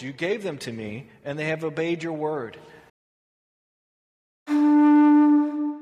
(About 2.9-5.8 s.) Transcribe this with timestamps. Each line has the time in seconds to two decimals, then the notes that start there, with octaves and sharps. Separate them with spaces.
4.49 D4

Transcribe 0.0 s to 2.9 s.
You gave them to me, and they have obeyed your word.